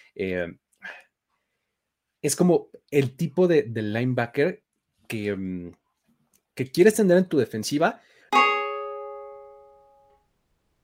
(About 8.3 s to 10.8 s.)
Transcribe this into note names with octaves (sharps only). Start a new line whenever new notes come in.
G#4 C#5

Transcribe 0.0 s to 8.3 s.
Eh, es como el tipo de, de linebacker que, um, que quieres tener en tu defensiva,